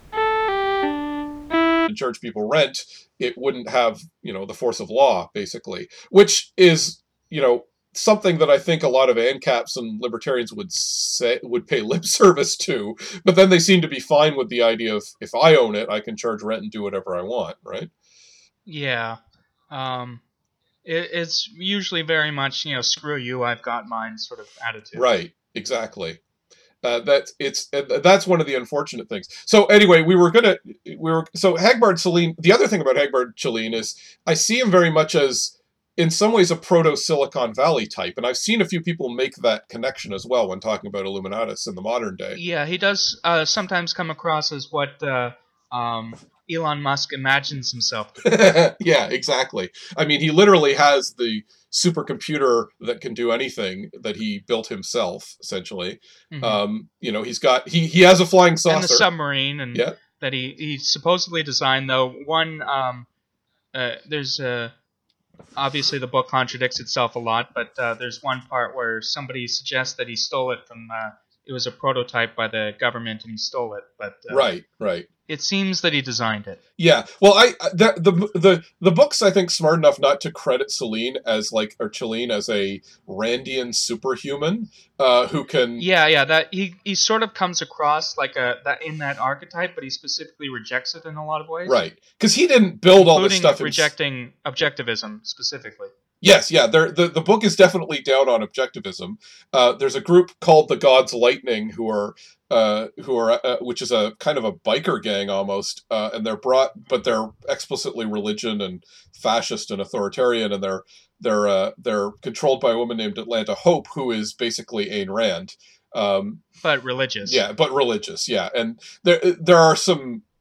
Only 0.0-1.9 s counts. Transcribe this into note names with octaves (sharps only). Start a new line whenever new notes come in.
A4
G4
D4
E4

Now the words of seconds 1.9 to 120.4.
and charge people rent, it wouldn't have you know the force of law basically, which is you know something that I think a lot of ANCAPs and libertarians would say would pay lip service to, but then they seem to be fine with the idea of if I own it, I can charge rent and do whatever I want, right? Yeah. Um, it, it's usually very much, you know, screw you, I've got mine sort of attitude. Right, exactly. Uh, that it's uh, that's one of the unfortunate things. So anyway, we were gonna we were so Hagbard Celine. The other thing about Hagbard Celine is I see him very much as in some ways a proto Silicon Valley type, and I've seen a few people make that connection as well when talking about Illuminatus in the modern day. Yeah, he does uh, sometimes come across as what uh, um, Elon Musk imagines himself to be. yeah, exactly. I mean, he literally has the supercomputer that can do anything that he built himself, essentially. Mhm. Um, you know, he's got he he has a flying saucer. and the submarine and Yeah. that he, he supposedly designed though one um, uh, there's uh, obviously the book contradicts itself a lot but uh, there's one part where somebody suggests that he stole it from uh, it was a prototype by the government and he stole it but uh, right, right. it seems that he designed it Yeah. Well, I the, the the the book's I think smart enough not to credit Celine as like or Celine as a Randian superhuman uh, who can yeah yeah that he, he sort of comes across like a that in that archetype but he specifically rejects it in a lot of ways right because he didn't build all this stuff. in- rejecting objectivism specifically Yes, yeah. The the book is definitely down on objectivism. Uh, there's a group called the Gods Lightning who are uh, who are uh, which is a kind of a biker gang almost, uh, and they're brought, but they're explicitly religion and fascist and authoritarian, and they're they're uh, they're controlled by a woman named Atlanta Hope, who is basically Ayn Rand. Um, but religious yeah, but religious. Yeah, and there there are some